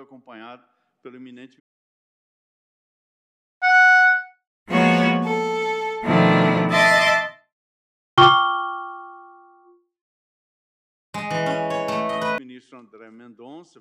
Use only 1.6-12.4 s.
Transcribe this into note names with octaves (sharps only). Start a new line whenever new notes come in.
F#5
F3 G#3 A#3 B3 F#4 C#5
A4
B2 D#3 F3 A3 D4 E4
D#5 E5 A5 C6 D6
F4 G5 C#6 D6 F6 G7
G#3
E3
C#4
C#5
A3
D#5
B4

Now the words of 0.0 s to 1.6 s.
acompanhado pelo eminente